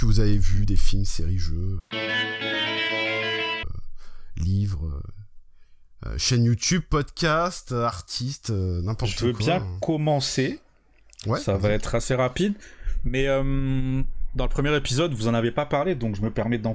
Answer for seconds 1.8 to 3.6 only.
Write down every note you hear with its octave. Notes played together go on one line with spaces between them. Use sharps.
A2 A3
B3
A2 C#4
D#4
E4
E4
A2 E4
F4
E4
E4